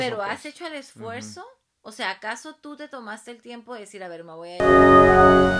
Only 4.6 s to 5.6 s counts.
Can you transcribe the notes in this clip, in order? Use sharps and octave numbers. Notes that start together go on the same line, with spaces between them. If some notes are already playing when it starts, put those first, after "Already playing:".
Already playing: F#2 C#3 F#3 D#5
F#5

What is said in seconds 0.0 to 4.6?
Pero pues. has hecho el esfuerzo. O sea, ¿acaso tú te tomaste el tiempo de decir, a ver, me voy a